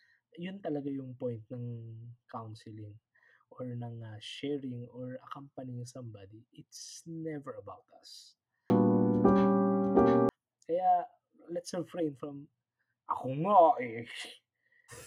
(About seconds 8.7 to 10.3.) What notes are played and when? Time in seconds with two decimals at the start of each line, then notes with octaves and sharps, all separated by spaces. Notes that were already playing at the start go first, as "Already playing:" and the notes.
Already playing: A#2 G3 B3 D4 F#4
9.24 G3 C#4 G4
9.94 B2 A#3 C#4 G4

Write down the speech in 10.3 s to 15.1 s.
Kaya let's refrain from ako nga eh.